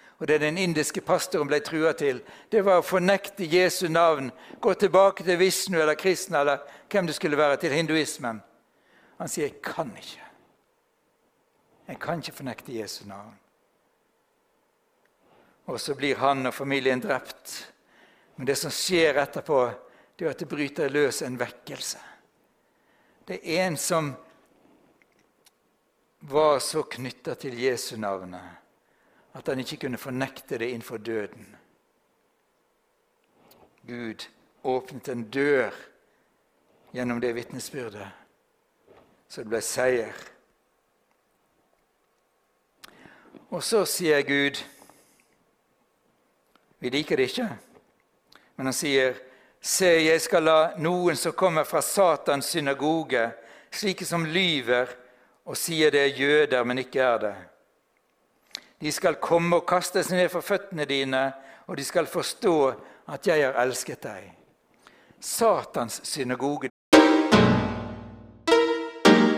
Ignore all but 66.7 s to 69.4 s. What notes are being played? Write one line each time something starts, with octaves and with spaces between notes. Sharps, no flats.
D#4 E4 G4 A#4 C5 C#5
A#1 G2 B2 F#3 G#3 A3
E4 A#4
F#3 G#3 A#3 D#4 G4 A#4